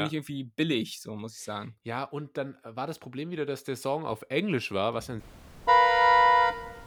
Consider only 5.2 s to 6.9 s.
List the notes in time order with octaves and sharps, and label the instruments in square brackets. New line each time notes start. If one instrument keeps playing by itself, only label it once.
[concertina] A#4 B4 F5 A#5 B5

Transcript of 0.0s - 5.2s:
finde ich irgendwie billig, so muss ich sagen. Ja, und dann war das Problem wieder, dass der Song auf Englisch war, was an